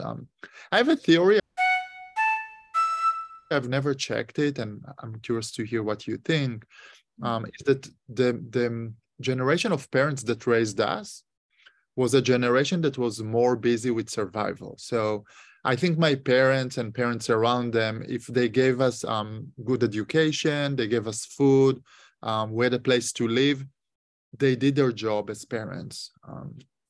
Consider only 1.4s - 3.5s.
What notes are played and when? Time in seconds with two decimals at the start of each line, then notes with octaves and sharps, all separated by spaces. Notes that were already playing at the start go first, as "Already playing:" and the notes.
1.58 F#5
2.17 A5
2.75 E6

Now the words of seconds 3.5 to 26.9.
I've never checked it and i'm curious to hear what you think. Um, is that the, the generation of parents that raised us was a generation that was more busy with survival so I think my parents and parents around them, if they gave us um, good education, they gave us food, um, we had a place to live, they did their job as parents. Um,